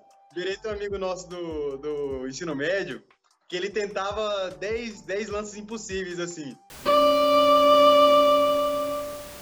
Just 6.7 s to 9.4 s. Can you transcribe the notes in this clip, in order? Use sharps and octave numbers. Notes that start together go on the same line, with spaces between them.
C#4 D5